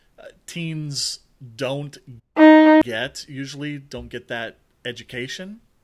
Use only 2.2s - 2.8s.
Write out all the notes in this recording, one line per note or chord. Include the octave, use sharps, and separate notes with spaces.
D#4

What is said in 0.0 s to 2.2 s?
teens don't